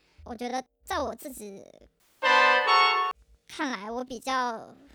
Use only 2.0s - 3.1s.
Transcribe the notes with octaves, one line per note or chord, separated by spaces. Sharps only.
B3 D4 C5 A5 B5 C6
F#4 G#4 A4 A#5 C#6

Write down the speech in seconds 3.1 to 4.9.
看来，我比较